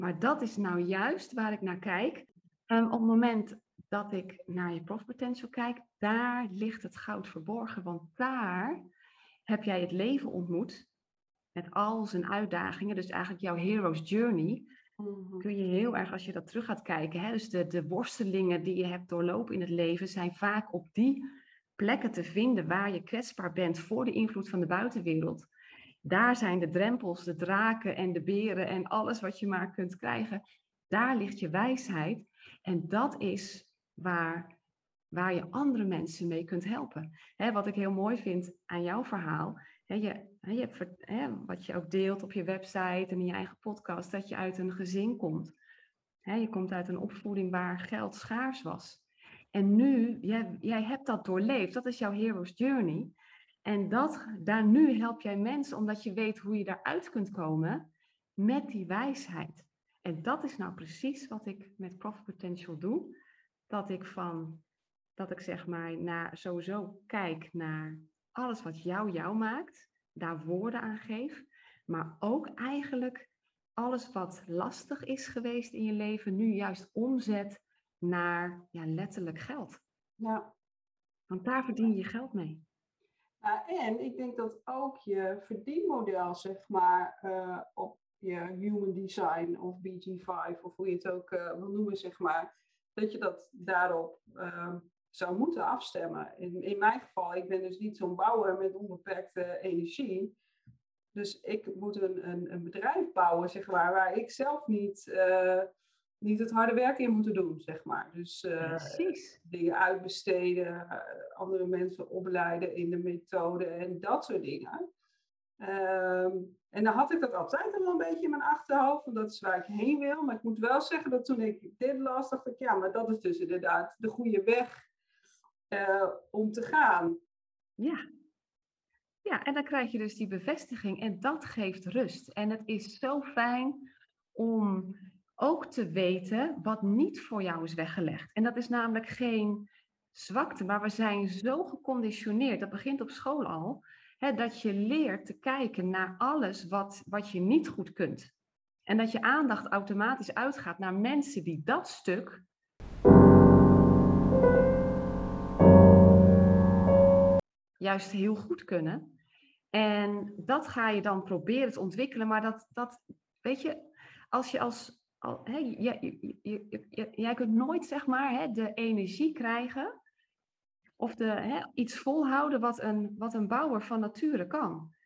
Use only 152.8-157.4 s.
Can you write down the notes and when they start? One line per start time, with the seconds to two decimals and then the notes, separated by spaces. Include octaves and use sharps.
153.05 G1 F#2 C#3 E3 G3 B4
154.32 C5
154.43 B4
154.55 C5
155.60 G#1 F#2 D#3 G3 C#5
156.87 C#5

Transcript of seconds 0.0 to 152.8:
Maar dat is nou juist waar ik naar kijk. Um, op het moment dat ik naar je profit potential kijk, daar ligt het goud verborgen, want daar heb jij het leven ontmoet met al zijn uitdagingen, dus eigenlijk jouw hero's journey. Kun je heel erg, als je dat terug gaat kijken, hè, dus de, de worstelingen die je hebt doorlopen in het leven, zijn vaak op die plekken te vinden waar je kwetsbaar bent voor de invloed van de buitenwereld. Daar zijn de drempels, de draken en de beren en alles wat je maar kunt krijgen. Daar ligt je wijsheid. En dat is waar, waar je andere mensen mee kunt helpen. wat ik heel mooi vind aan jouw verhaal, je, je hebt, wat je ook deelt op je website en in je eigen podcast, dat je uit een gezin komt. je komt uit een opvoeding waar geld schaars was. En nu, jij, jij hebt dat doorleefd, dat is jouw hero's journey. En dat, daar nu help jij mensen omdat je weet hoe je daaruit kunt komen met die wijsheid. En dat is nou precies wat ik met Profit Potential doe. Dat ik van, dat ik zeg maar naar, sowieso kijk naar alles wat jou jou maakt, daar woorden aan geef, maar ook eigenlijk alles wat lastig is geweest in je leven, nu juist omzet naar ja, letterlijk geld. Ja. Want daar verdien je geld mee. en ik denk dat ook je verdienmodel, zeg maar, uh, op je human design of BG5, of hoe je het ook uh, wil noemen, zeg maar, dat je dat daarop uh, zou moeten afstemmen. In, in mijn geval, ik ben dus niet zo'n bouwer met onbeperkte energie. Dus ik moet een, een, een bedrijf bouwen, zeg maar, waar ik zelf niet, uh, niet het harde werk in moet doen, zeg maar. Dus uh, dingen uitbesteden, andere mensen opleiden in de methode en dat soort dingen. Um, en dan had ik dat altijd al een beetje in mijn achterhoofd, want dat is waar ik heen wil. Maar ik moet wel zeggen dat toen ik dit las, dacht ik, ja, maar dat is dus inderdaad de goede weg uh, om te gaan. Ja. Ja, en dan krijg je dus die bevestiging en dat geeft rust. En het is zo fijn om ook te weten wat niet voor jou is weggelegd. En dat is namelijk geen zwakte, maar we zijn zo geconditioneerd, dat begint op school al, hè, dat je leert te kijken naar alles wat, wat je niet goed kunt. En dat je aandacht automatisch uitgaat naar mensen die dat stuk